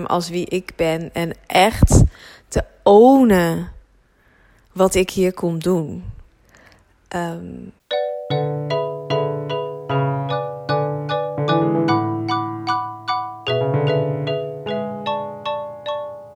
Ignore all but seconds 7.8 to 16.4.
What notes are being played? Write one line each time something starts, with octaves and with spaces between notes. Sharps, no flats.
B4 D5 F#5
D3 B4 D5 F#5
G#4 B4 E5 B5
D3 G#4 B4 E5 B5
G#4 B4 E5 B5
C#3 G#4 B4 E5 B5
B4 D5 G#5 D6 F#6
D3 B4 D5 G#5 D6 F#6
B4 D5 G#5 D6 F#6
D3
E3 B4 D5 G#5 D6 F#6
G#3
E3
A2 F#5 B5 D6 F#6
F#5 B5 D6 F#6
F#5 B5 D6 F#6
F#5 B5 D6 F#6
B2 G#4 B4 E5
C#3
D3
G#4 B4 E5
G#4 B4 E5
G#3 G#4 B4 E5
D5 A5 C#6
D5 A5 C#6
D5 A5 C#6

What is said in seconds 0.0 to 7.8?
als wie ik ben. En echt te ownen wat ik hier kom doen. Ehm,